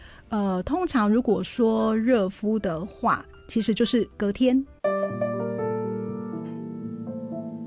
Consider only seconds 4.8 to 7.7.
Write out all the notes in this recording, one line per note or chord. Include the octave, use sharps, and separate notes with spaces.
G3 D5
D5
A#2
D5
G3
A#4
A#2 A4
G3
A#2
E3
G3
A2
A2 C5
E3 E5